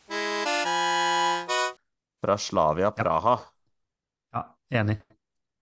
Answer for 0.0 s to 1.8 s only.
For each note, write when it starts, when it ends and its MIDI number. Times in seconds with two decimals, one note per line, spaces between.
0.10 0.42 56
0.10 0.42 64
0.45 0.64 62
0.45 0.64 65
0.65 1.41 53
0.65 1.41 80
0.65 1.41 83
1.49 1.66 66
1.49 1.66 71
1.49 1.66 75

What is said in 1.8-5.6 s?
fra Slavia Praha. Ja, enig.